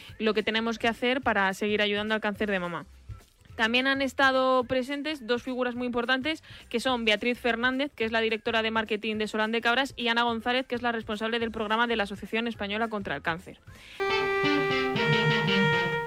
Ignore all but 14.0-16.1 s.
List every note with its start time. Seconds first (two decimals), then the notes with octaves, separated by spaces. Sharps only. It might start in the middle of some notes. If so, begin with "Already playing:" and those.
Already playing: G4
14.11 A4
14.45 D4
14.71 C4
14.96 A3 A#4
15.12 A3
15.30 A3
15.47 G3 A#4
15.72 F3